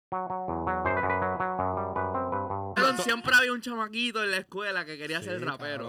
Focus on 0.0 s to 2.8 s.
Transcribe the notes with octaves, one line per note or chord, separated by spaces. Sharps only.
F#3
F#3
E2
F#3
F#2 C5
B4
F#2
B4
F#3
F#3
F#2
G3
F#2 B4
C4
G2 B4
G2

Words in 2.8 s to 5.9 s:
Cabrón, to- siempre había un chamaquito en la escuela que quería Sí, ser rapero.